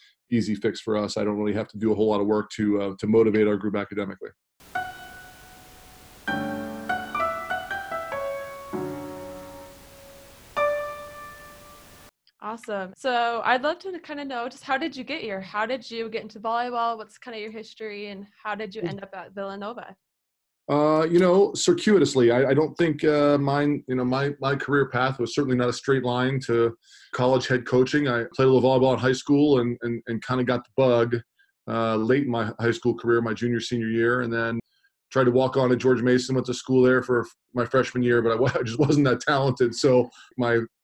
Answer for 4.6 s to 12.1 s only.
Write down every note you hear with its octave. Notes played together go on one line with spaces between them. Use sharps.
F#5 F#6
G2 D3 A3 C#4 G5 G6
F#5 F#6
D6
E5 E6
F#5 F#6
G5 G6
E5 E6
C#5 C#6
F#2 D3 F#3 C#4
D5 D6